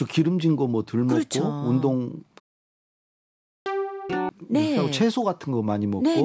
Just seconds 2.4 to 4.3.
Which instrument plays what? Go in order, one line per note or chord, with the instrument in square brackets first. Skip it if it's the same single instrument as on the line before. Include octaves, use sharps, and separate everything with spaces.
[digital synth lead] G4
[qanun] F#3 D4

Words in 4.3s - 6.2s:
네. 채소 같은 거 많이 먹고 네네네.